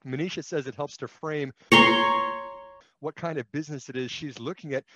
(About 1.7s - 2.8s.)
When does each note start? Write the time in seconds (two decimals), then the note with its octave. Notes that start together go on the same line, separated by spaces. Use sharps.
1.72 C#5 A#5 C6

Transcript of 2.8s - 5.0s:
what kind of business it is she's looking at.